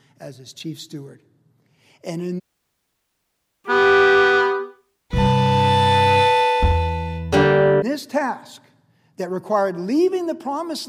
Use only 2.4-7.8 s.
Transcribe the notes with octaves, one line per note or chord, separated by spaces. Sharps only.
B3 G4
G2 C3 B4 A5
E2
D3 G3 A#3